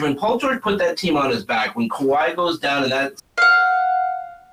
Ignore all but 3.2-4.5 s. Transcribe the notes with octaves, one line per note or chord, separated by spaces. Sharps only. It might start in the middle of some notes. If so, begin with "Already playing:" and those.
F5 F#5